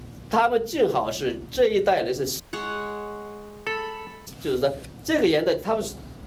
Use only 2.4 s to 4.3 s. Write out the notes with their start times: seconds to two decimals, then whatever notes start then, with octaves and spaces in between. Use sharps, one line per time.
2.53 G#3 C#5 F#5
3.67 A4 B5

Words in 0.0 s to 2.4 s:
他们正好是这一代人是，